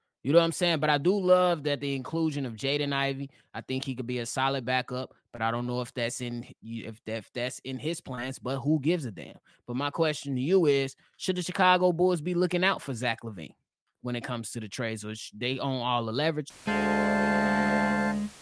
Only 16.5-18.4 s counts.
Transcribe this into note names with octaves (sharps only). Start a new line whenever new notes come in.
D2 G#3 C5 F5 A5